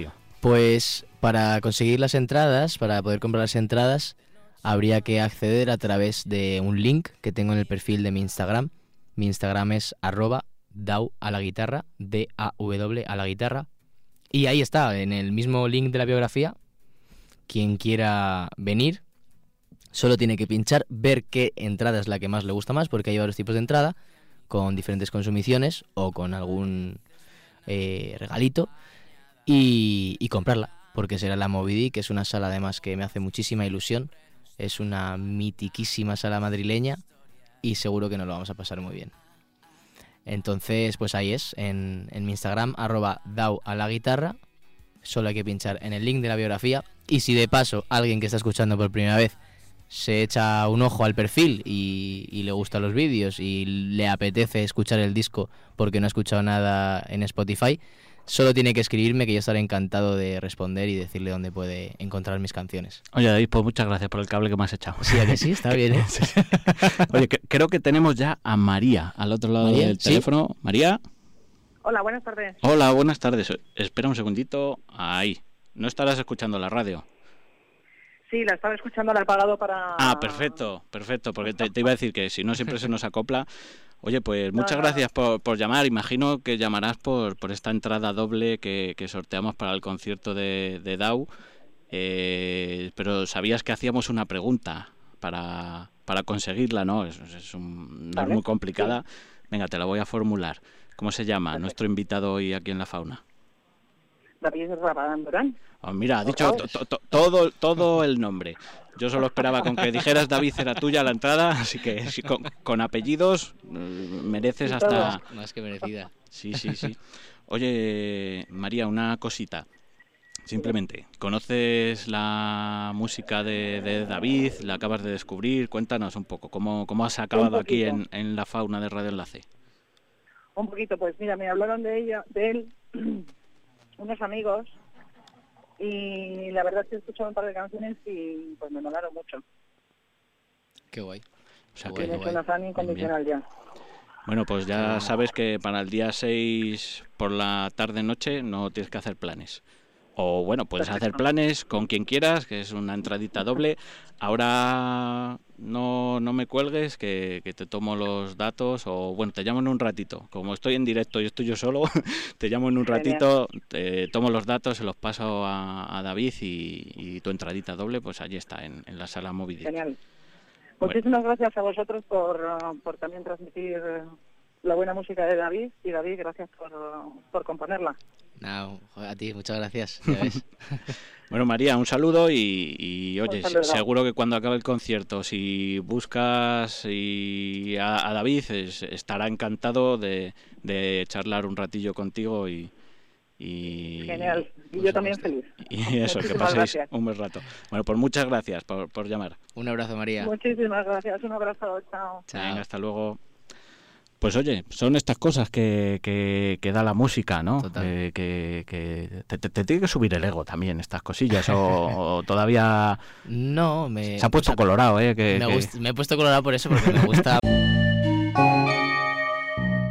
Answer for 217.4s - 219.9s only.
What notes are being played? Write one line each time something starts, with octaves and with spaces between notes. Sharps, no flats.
A1 D5
D#4
C#3 F#4 G#5
D#5 D6 D#6 C#7
B1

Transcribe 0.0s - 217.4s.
lío. Pues para conseguir las entradas, para poder comprar las entradas, habría que acceder a través de un link que tengo en el perfil de mi Instagram. Mi Instagram es arroba dau a la guitarra, D-A-W a la guitarra. Y ahí está, en el mismo link de la biografía, quien quiera venir, solo tiene que pinchar, ver qué entrada es la que más le gusta más, porque hay varios tipos de entrada, con diferentes consumiciones o con algún eh, regalito y, comprarla, porque será la Movidi, que es una sala además que me hace muchísima ilusión. Es una mitiquísima sala madrileña y seguro que nos lo vamos a pasar muy bien. Entonces, pues ahí es, en, en mi Instagram, arroba dau a la guitarra. Solo hay que pinchar en el link de la biografía. Y si de paso alguien que está escuchando por primera vez se echa un ojo al perfil y, y le gustan los vídeos y le apetece escuchar el disco porque no ha escuchado nada en Spotify, solo tiene que escribirme que yo estaré encantado de responder y decirle dónde puede encontrar mis canciones. Oye, David, pues muchas gracias por el cable que me has echado. Sí, ¿a que sí? Está bien, ¿eh? Oye, que- creo que tenemos ya a María al otro lado María, del ¿sí? teléfono. María, Hola, buenas tardes. hola, buenas tardes. Espera un segundito. Ahí. No estarás escuchando la radio. Sí, la estaba escuchando, la he pagado para... Ah, perfecto, perfecto, porque te, te iba a decir que si no siempre se nos acopla. Oye, pues muchas No, no. gracias por, por llamar. Imagino que llamarás por, por esta entrada doble que, que sorteamos para el concierto de, de Dau. Eh, pero sabías que hacíamos una pregunta para, para conseguirla, ¿no? Es, es un- no es muy complicada. Venga, te la voy a formular. ¿Cómo se llama nuestro invitado hoy aquí en La Fauna? David Rabadán Durán. Oh, mira, ha dicho to- to- to- todo, todo el nombre. Yo solo esperaba con que dijeras David era tuya la entrada, así que sí, con, con apellidos mm, mereces hasta... Más que merecida. Sí, sí, sí. Oye, María, una cosita. Simplemente, ¿conoces la música de, de David? ¿La acabas de descubrir? Cuéntanos un poco, ¿cómo, cómo has acabado aquí en, en la fauna de Radio Enlace? Un poquito, pues mira, me hablaron de ella, de él, unos amigos, y la verdad es que he escuchado un par de canciones y pues me molaron mucho. Qué guay. O sea Qué que, suena fan incondicional ya. bueno, pues ya sabes que para el día 6 por la tarde-noche no tienes que hacer planes. O bueno, puedes hacer planes con quien quieras, que es una entradita doble. Ahora no, no me cuelgues, que, que te tomo los datos. O bueno, te llamo en un ratito. Como estoy en directo y estoy yo solo, te llamo en un ratito, te tomo los datos, se los paso a, a David y, y tu entradita doble, pues allí está, en, en la sala Movidit. Genial. Muchísimas gracias a vosotros por, por también transmitir la buena música de David y David, gracias por, por componerla. No, a ti, muchas gracias. Ya ves. Bueno, María, un saludo y, y, oye, saludo. seguro que cuando acabe el concierto, si buscas y a, a David, es- estará encantado de, de charlar un ratillo contigo y... y Genial. Y por yo también feliz. Y eso, que Muchísimas paséis gracias. un buen rato. Bueno, pues muchas gracias por, por llamar. Un abrazo, María. Muchísimas gracias. Un abrazo. Chao. Chao. Venga, hasta luego. Pues oye, son estas cosas que, que, que da la música, ¿no? Total. Eh, que que te, te- te tiene que subir el ego también, estas cosillas, o, o todavía No, me. se ha puesto o sea, colorado, ¿eh? Que, me, he puesto colorado por eso, porque me gusta